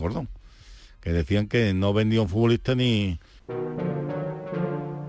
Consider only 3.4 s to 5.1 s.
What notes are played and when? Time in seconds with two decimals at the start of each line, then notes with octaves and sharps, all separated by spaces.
3.49 B2 D#3
3.78 D3 F3
4.08 D#3 F#3
4.45 F#3
4.52 D3 F3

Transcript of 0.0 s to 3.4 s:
Cordón. Que decían que no vendía un futbolista ni,